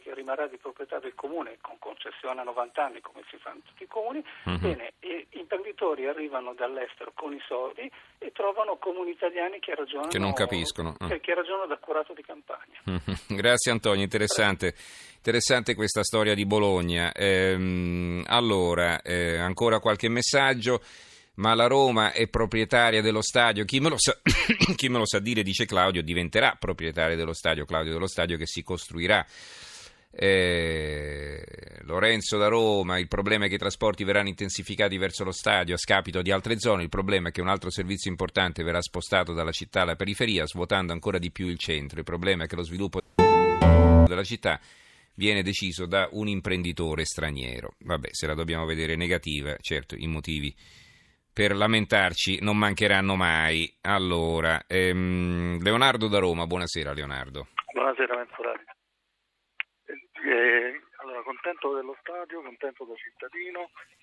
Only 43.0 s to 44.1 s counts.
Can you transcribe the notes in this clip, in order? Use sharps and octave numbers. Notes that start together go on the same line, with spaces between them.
A4
E2